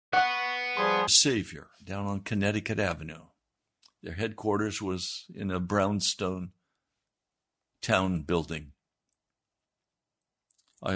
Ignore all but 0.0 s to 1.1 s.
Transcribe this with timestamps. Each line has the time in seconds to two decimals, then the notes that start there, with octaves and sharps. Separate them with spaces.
0.13 B3 F#5 C#6 F#6
0.77 F3 G3 G#4 C6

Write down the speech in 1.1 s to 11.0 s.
Savior down on Connecticut Avenue. Their headquarters was in a brownstone town building. I